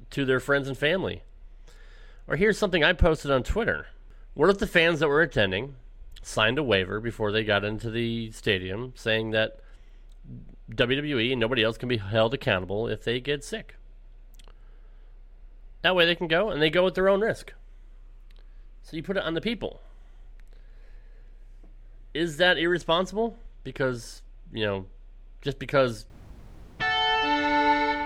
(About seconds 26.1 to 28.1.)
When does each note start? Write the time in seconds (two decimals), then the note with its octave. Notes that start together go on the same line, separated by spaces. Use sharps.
26.81 A4 F#5
27.22 D4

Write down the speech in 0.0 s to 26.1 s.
to their friends and family? Or here's something I posted on Twitter. What if the fans that were attending signed a waiver before they got into the stadium saying that WWE and nobody else can be held accountable if they get sick? That way they can go and they go at their own risk. So you put it on the people. Is that irresponsible? Because, you know, just because